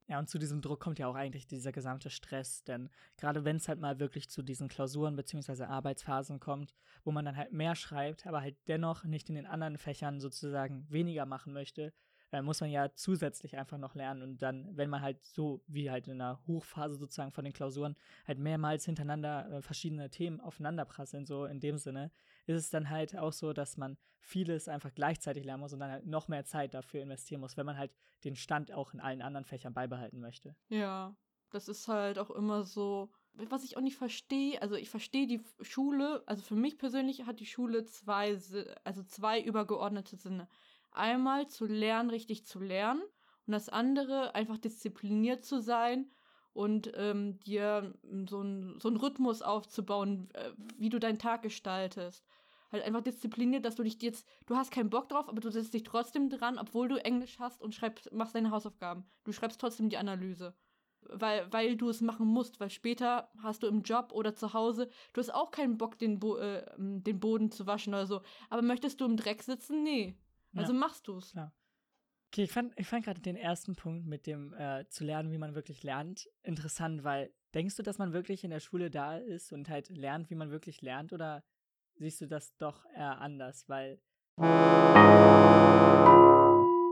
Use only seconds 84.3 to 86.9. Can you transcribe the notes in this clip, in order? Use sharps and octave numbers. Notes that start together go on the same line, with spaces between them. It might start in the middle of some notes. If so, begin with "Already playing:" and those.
C#2 E3
G#2 D#5
F4 B5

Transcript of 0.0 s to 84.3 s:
Ja, und zu diesem Druck kommt ja auch eigentlich dieser gesamte Stress, denn gerade wenn es halt mal wirklich zu diesen Klausuren beziehungsweise Arbeitsphasen kommt, wo man dann halt mehr schreibt, aber halt dennoch nicht in den anderen Fächern sozusagen weniger machen möchte, muss man ja zusätzlich einfach noch lernen. Und dann, wenn man halt so, wie halt in einer Hochphase sozusagen von den Klausuren, halt mehrmals hintereinander äh, verschiedene Themen aufeinanderprasseln, so in dem Sinne, ist es dann halt auch so, dass man vieles einfach gleichzeitig lernen muss und dann halt noch mehr Zeit dafür investieren muss, wenn man halt den Stand auch in allen anderen Fächern beibehalten möchte. Ja, das ist halt auch immer so, was ich auch nicht verstehe, also ich verstehe die Schule, also für mich persönlich hat die Schule zwei, also zwei übergeordnete Sinne. Einmal zu lernen, richtig zu lernen und das andere einfach diszipliniert zu sein und ähm, dir so einen so Rhythmus aufzubauen, äh, wie du deinen Tag gestaltest. Halt einfach diszipliniert, dass du dich jetzt, du hast keinen Bock drauf, aber du setzt dich trotzdem dran, obwohl du Englisch hast und schreibst, machst deine Hausaufgaben. Du schreibst trotzdem die Analyse weil, weil du es machen musst, weil später hast du im Job oder zu Hause, du hast auch keinen Bock, den, Bo äh, den Boden zu waschen oder so. Aber möchtest du im Dreck sitzen? Nee. Also ja, machst du es. Ja. Okay, ich fand, ich fand gerade den ersten Punkt mit dem äh, zu lernen, wie man wirklich lernt, interessant, weil denkst du, dass man wirklich in der Schule da ist und halt lernt, wie man wirklich lernt, oder siehst du das doch eher anders? Weil